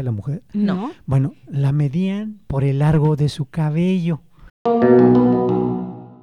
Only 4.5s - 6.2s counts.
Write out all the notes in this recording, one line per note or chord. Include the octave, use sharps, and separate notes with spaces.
A#3
B2
B1
B3
B2
B1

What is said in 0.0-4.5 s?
de la mujer? No. Bueno, la medían por el largo de su cabello.